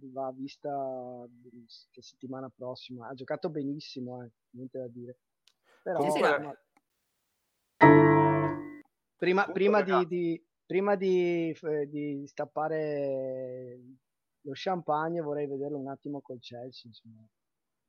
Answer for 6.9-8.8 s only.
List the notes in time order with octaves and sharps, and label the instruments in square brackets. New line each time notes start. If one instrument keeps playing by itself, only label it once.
[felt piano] G1 E4 A4 A#5 A#6 B6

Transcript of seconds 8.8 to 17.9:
prima, prima, di, di, prima di, eh, di stappare lo champagne vorrei vederlo un attimo col Chelsea insomma